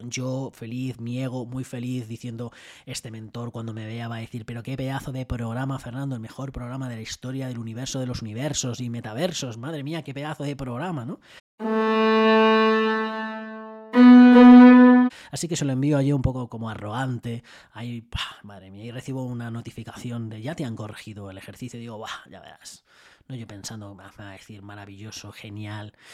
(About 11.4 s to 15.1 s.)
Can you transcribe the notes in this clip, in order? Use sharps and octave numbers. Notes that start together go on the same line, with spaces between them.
A3
B3
B3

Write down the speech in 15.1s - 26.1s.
Así que se lo envío allí un poco como arrogante. Ahí, madre mía, y recibo una notificación de ya te han corregido el ejercicio. Y digo, bah, ya verás. No, yo pensando, me va a decir maravilloso, genial.